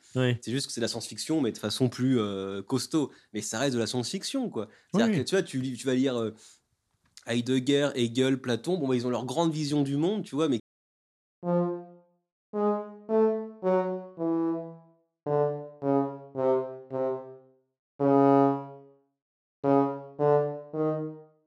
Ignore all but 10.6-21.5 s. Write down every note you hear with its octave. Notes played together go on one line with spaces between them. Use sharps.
F3
G#3
A3
F#3
E3
D3
C#3
C3
C3
C#3
C#3
D3
D#3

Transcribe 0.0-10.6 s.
Oui. C'est juste que c'est de la science-fiction, mais de façon plus costaud. Mais ça reste de la science-fiction, quoi. C'est-à-dire Oui. que tu vois, tu vas lire. Heidegger, Hegel, Platon, bon, bah, ils ont leur grande vision du monde, tu vois, mais